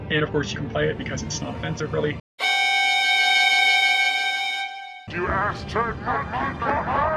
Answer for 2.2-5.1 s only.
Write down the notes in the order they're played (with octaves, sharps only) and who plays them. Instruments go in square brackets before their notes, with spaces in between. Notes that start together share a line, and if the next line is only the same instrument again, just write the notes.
[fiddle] F#5 G5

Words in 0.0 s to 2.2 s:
And of course, you can play it because it's not offensive, really.